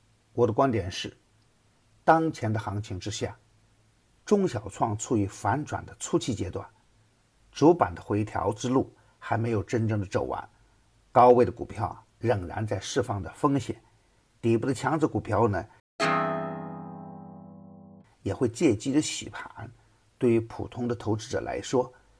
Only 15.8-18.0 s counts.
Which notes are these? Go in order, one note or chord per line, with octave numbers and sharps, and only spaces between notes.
E2 G2 F#3 C4 G#4 E5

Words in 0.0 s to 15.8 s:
我的观点是，当前的行情之下，中小创处于反转的初期阶段，主板的回调之路还没有真正的走完，高位的股票仍然在释放着风险，底部的强势股票呢